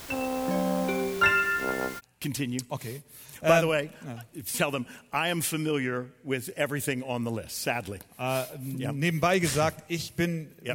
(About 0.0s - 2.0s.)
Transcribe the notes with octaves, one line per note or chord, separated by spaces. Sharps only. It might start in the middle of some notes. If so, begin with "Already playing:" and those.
C4 E7
F#3 D5
G4 D7
C6 F6 A6 C7 E7
C2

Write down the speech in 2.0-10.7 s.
continue. Okay. By Ähm, the way, tell them I am familiar with everything on the list, sadly. Äh, Ja. Nebenbei gesagt, ich bin Ja.